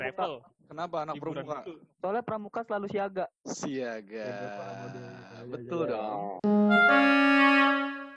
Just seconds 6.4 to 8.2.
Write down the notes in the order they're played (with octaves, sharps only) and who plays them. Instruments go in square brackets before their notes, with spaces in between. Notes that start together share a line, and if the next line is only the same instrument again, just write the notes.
[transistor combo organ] G#3
[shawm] F5
[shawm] C#4 [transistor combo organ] D5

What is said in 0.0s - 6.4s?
travel Kenapa anak liburan pramuka? itu Soalnya pramuka selalu siaga. Siaga. Betul Iya. dong.